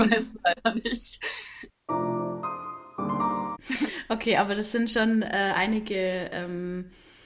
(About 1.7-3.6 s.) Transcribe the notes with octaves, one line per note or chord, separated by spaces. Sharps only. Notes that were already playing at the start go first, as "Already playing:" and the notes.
F2 C3 F3 A3 D4 A#5 D6
C6 D#6
D#2 D3 G3 C4 D6
C6
A#5 D6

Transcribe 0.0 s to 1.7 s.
weiß leider nicht.